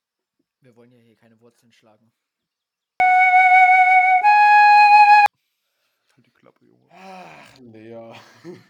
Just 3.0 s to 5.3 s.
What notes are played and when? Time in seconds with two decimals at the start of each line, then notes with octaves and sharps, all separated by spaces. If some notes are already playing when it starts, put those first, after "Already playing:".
Already playing: F#5
4.23 G#5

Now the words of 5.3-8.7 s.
Halt die Klappe, Junge. Ach, Lea.